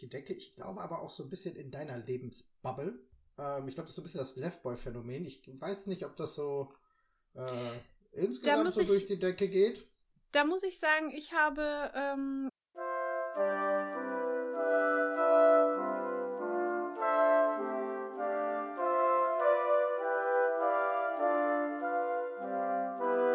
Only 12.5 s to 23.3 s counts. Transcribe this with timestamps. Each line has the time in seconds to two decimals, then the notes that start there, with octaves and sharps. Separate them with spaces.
12.75 F4 C5 E5
13.34 G3 D4 G4 D5
13.95 C4 E4 B4
14.54 D4 G4 B4 E5
15.15 D4 F4 B4 E5
15.75 G3 C4 F4 B4
16.37 A3 D4 F4
16.97 D4 A4 C5 E5
17.56 A3 C4 G4
18.17 A3 D4 G4 D5 F5
18.77 F4 C5 E5
19.37 F4 B4 D5
19.97 E4 G4 B4 E5 G5
20.58 E4 G4 D5 F5
21.18 D4 F4 A4 D5 F5
21.79 F4 B4 F5
22.39 G3 C4 G4 D5 F5
22.99 B3 E4 G4 B4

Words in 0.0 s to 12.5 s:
die Decke. Ich glaube aber auch so ein bisschen in deiner Lebensbubble. Ähm, ich glaube, das ist so ein bisschen das Left-Boy-Phänomen. Ich weiß nicht, ob das so äh, insgesamt so ich- durch die Decke geht. Da muss ich sagen, ich habe, ähm,